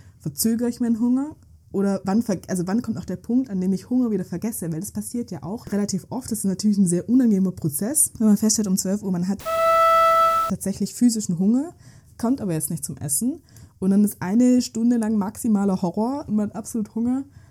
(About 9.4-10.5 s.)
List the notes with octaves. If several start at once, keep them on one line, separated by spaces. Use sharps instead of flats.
E5